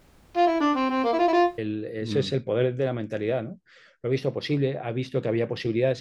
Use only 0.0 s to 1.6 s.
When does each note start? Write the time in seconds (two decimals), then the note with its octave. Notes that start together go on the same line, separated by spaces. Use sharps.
0.37 F4
0.47 E4
0.60 D4
0.75 C4
0.89 C4
1.04 A#3
1.13 E4
1.18 F4
1.28 E4
1.32 F4